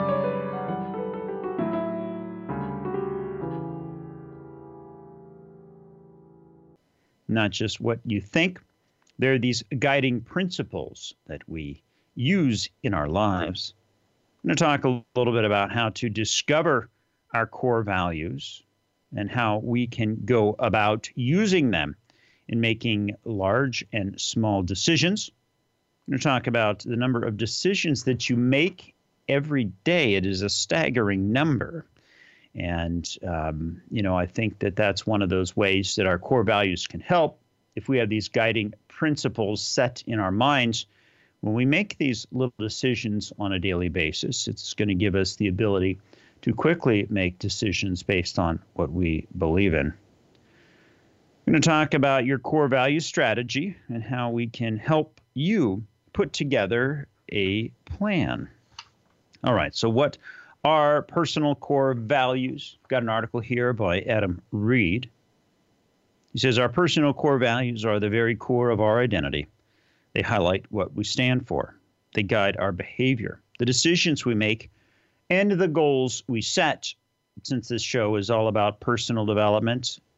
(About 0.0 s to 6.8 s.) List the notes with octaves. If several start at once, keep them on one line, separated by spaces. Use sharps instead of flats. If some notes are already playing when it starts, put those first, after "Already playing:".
Already playing: F#2 C#3 G3 D5
C#5
B4
F#5
F#2 E3 G3 F#5
A4
B4
A4
G4
F#4
A2 F#3 E4
E4
D2 C#3 G3
F#4
G4
E2 C#3 E3